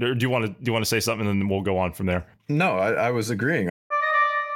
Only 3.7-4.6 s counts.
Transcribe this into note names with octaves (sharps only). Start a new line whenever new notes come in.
D5
D#5
D5